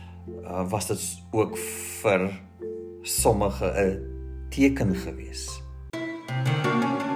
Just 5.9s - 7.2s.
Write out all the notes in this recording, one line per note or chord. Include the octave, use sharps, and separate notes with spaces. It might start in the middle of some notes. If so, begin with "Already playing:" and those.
E4
C3
D3 D#3
A#3 D4 F#4
C#4
D4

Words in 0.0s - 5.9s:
uh, was dit ook vir sommige 'n teken gewees.